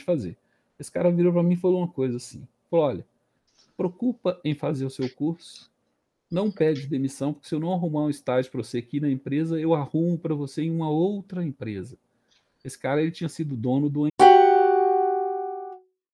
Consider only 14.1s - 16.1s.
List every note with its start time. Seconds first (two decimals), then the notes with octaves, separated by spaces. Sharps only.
14.19 F#4 G4 F#5